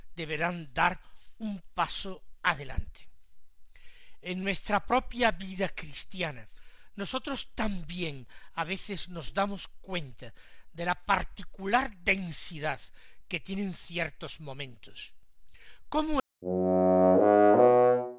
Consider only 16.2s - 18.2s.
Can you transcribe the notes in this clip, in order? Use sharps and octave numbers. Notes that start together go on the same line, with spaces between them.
F#2
G#2
B2